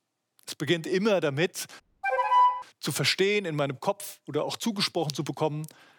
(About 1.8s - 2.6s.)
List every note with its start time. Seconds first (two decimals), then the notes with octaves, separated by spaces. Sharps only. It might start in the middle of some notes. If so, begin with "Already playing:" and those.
2.04 G5
2.11 C5
2.17 B5
2.23 G#5
2.29 B5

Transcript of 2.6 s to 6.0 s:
zu verstehen in meinem Kopf oder auch zugesprochen zu bekommen,